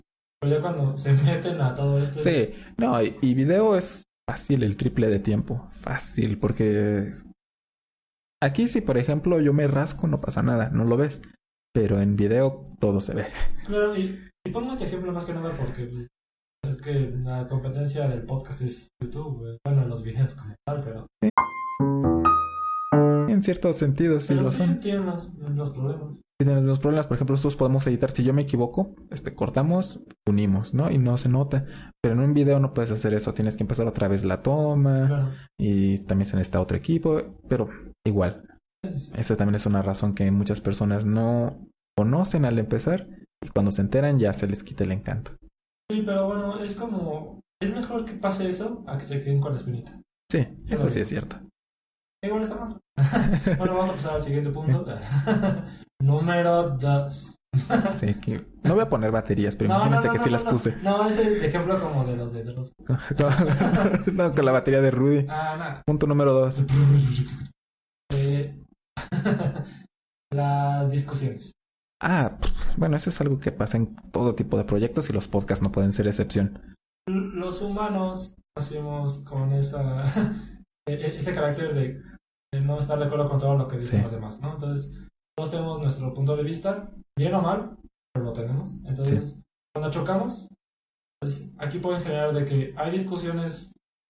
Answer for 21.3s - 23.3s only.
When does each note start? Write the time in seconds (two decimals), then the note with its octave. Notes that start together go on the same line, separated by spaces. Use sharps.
21.38 C6
21.80 C#3
22.04 E2
22.25 D#6
22.92 D3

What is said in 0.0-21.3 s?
Pero ya cuando se meten a todo esto, Sí, no, y, y video es fácil el triple de tiempo. Fácil, porque aquí si por ejemplo yo me rasco no pasa nada, no lo ves. Pero en video todo se ve. Claro, y, y pongo este ejemplo más que nada porque pues, es que la competencia del podcast es YouTube, bueno, los videos como tal, pero, Sí,